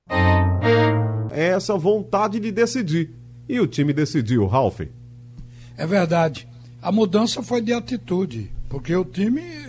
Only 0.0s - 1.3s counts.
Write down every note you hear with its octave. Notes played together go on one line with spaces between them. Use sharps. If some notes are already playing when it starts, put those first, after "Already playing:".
F#2 C4 D#4 A4 D#5
A2 A#3 D#4 A#4 F5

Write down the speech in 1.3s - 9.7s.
é essa vontade de decidir. E o time decidiu, Ralf. É verdade. A mudança foi de atitude, porque o time,